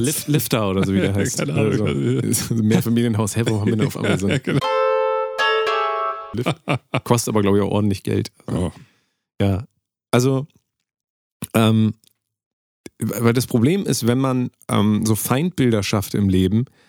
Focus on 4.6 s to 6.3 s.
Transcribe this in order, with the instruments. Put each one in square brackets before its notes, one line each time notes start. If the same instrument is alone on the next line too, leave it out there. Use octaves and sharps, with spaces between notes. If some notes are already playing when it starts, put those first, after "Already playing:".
[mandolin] A4 C5
A4 C#5 D#5
G4 G#4 C#5 E5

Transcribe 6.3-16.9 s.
Lift? Kostet aber, glaube ich, auch ordentlich Geld. Oh. Ja. Also, ähm, weil das Problem ist, wenn man ähm, so Feindbilder schafft im Leben